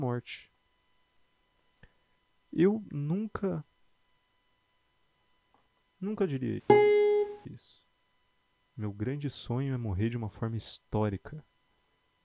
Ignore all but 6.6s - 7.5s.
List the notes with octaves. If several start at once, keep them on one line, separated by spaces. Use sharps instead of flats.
G#4